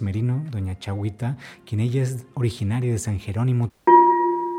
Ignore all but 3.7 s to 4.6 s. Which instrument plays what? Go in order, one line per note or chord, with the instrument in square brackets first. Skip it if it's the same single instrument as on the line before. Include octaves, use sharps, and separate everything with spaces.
[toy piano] F4